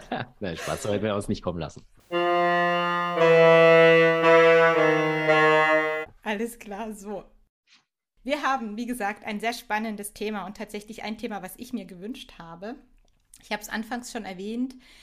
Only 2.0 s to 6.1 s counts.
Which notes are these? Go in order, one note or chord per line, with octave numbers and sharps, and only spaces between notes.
F3
E3
E3
D#3
D#3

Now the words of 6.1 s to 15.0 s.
Alles klar, so. Wir haben, wie gesagt, ein sehr spannendes Thema und tatsächlich ein Thema, was ich mir gewünscht habe. Ich habe es anfangs schon erwähnt.